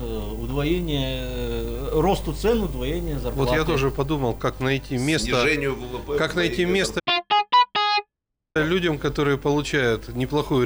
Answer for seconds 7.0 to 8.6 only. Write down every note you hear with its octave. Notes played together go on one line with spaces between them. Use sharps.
F4
G#4
B4
G#4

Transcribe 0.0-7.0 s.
э, удвоение, росту цен, удвоение зарплаты. Вот я тоже подумал, как найти место, Снижению ВВП. как найти место